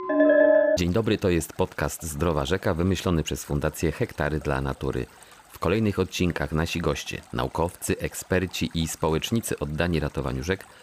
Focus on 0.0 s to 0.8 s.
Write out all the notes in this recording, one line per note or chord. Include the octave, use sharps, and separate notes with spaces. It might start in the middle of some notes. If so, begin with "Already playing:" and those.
Already playing: F#4
D4 D#5
D#5
A#4 D5
D#4 D#5
C5 D#5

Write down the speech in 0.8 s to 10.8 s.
Dzień dobry, to jest podcast Zdrowa Rzeka wymyślony przez Fundację Hektary dla Natury. W kolejnych odcinkach nasi goście, naukowcy, eksperci i społecznicy oddani ratowaniu rzek